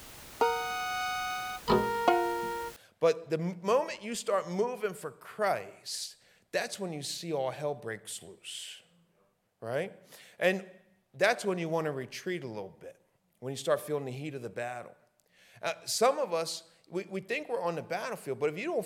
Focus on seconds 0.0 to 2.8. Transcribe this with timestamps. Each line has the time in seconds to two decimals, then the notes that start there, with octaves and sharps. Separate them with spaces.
0.41 A#4 F#5 D#6
1.68 B2 G#3 A#4 B5
2.08 F4 F#5